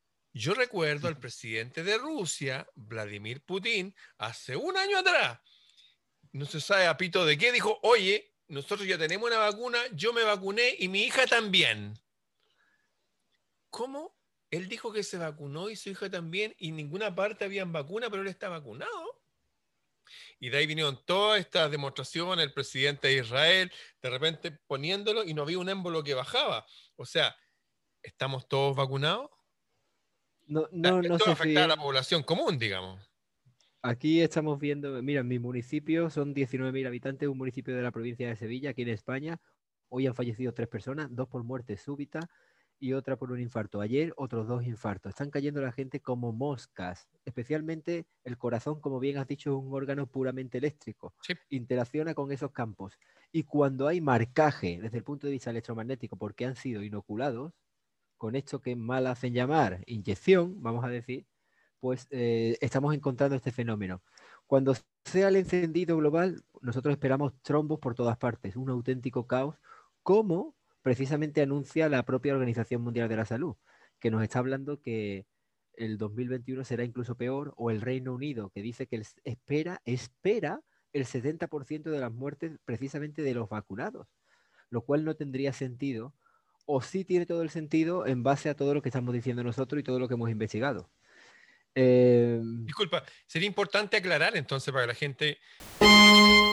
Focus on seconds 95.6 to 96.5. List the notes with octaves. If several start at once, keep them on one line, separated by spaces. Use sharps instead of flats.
G#3 C6